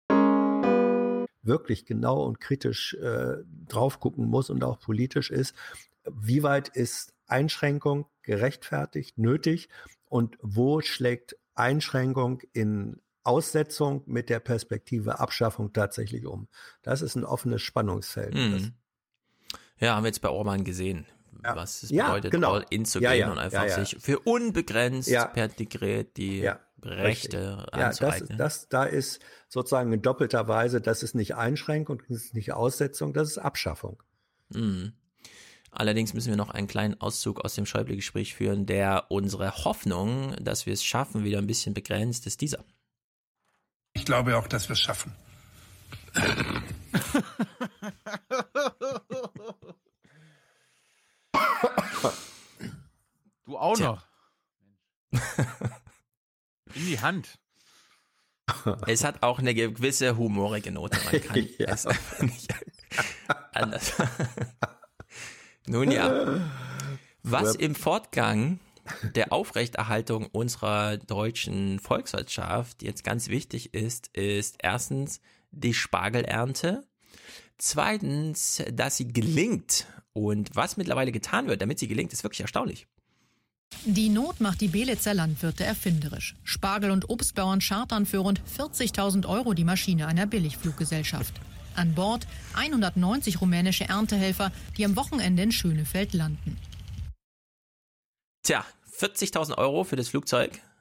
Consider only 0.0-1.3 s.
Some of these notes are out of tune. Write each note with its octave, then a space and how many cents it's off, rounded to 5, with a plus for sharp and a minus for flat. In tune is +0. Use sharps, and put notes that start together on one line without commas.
G#3 +0 C#4 +0 A#4 +0
G3 +20 B3 -25 F4 +0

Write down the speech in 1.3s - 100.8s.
wirklich genau und kritisch äh, drauf gucken muss und auch politisch ist, wie weit ist Einschränkung gerechtfertigt, nötig und wo schlägt Einschränkung in Aussetzung mit der Perspektive Abschaffung tatsächlich um. Das ist ein offenes Spannungsfeld. Mhm. Ja, haben wir jetzt bei Orban gesehen ja. was es ja, bedeutet, genau. all in zu ja, gehen und einfach sich für unbegrenzt per Dekret die Rechte ja, anzueignen. Das, das, da ist sozusagen in doppelter Weise, das ist nicht Einschränkung, das ist nicht Aussetzung, das ist Abschaffung. Mhm. Allerdings müssen wir noch einen kleinen Auszug aus dem Schäuble-Gespräch führen, der unsere Hoffnung, dass wir es schaffen, wieder ein bisschen begrenzt, ist dieser. Ich glaube auch, dass wir es schaffen. Du auch Tja. noch. In die Hand. Es hat auch eine gewisse humorige Note. Man kann ja. es einfach nicht anders. Nun ja, was im Fortgang der Aufrechterhaltung unserer deutschen Volkswirtschaft jetzt ganz wichtig ist, ist erstens die Spargelernte Zweitens, dass sie gelingt. Und was mittlerweile getan wird, damit sie gelingt, ist wirklich erstaunlich. Die Not macht die Belitzer Landwirte erfinderisch. Spargel- und Obstbauern chartern für rund 40.000 Euro die Maschine einer Billigfluggesellschaft. An Bord 190 rumänische Erntehelfer, die am Wochenende in Schönefeld landen. Tja, 40.000 Euro für das Flugzeug.